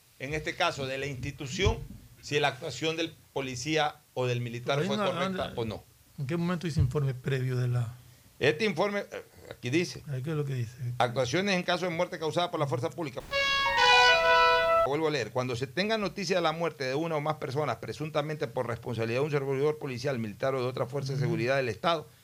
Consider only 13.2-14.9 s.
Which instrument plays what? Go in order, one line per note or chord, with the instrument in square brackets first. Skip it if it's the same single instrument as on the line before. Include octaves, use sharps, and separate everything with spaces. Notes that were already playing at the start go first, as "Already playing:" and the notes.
[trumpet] C#5
[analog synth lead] A#5
[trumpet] B4 [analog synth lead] G#5
[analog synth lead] F#5
E5
[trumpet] B4